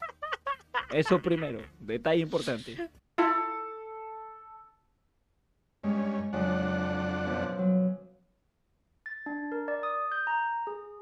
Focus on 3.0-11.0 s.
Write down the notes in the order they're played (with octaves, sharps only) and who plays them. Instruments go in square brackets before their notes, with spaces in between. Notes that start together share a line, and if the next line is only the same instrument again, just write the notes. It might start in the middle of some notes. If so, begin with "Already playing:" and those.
[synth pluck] E4 F4 [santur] A4
[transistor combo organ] G2 C#4 [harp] G#3
[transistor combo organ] F2 D4 F#5 [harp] C#3 F#3
[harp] F#2 B2 F3
F#3
[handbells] A6
D4
A#4
D5
D#6
G6
A#5
G#4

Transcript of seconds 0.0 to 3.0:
Eso primero, detalle importante.